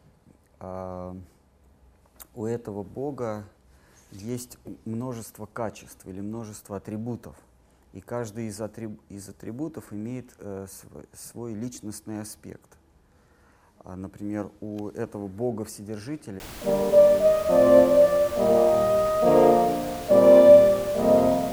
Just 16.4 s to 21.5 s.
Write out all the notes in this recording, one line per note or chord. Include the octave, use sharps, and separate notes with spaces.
D3 G3 A#3 D5
D5
D#5
A2 F3 C4 D5
D5
A#2 G3 A#3 D#5
D3 F3 A#3
A#2 G3 C4 D5
F2 C3 G3 A#3 D#5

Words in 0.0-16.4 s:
А, у этого Бога есть множество качеств или множество атрибутов. И каждый из, атриб из атрибутов имеет э, свой, свой личностный аспект. А, например, у этого Бога-Вседержителя